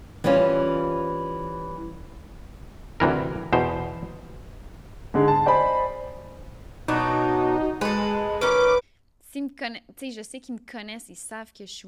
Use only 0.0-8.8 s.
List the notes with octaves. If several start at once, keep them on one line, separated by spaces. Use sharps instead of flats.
E3 G3 C4 C#4 F4
D2 C3 E3 A#4
E2 B2 C5
G#2 D3 G#3
A5
C5 D5 D#5 G#5 B5
B2 F#3 D4 D#4
G#3 A4 B4
D#3 C#4 B4 D6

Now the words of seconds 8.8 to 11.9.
s'ils me connaissent, tu sais, je sais qu'ils me connaissent, ils savent que je suis